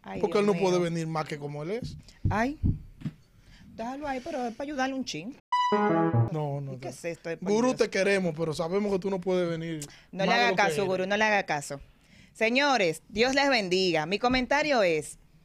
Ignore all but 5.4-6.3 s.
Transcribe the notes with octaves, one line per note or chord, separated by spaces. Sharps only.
B5
G#3
E3
A#2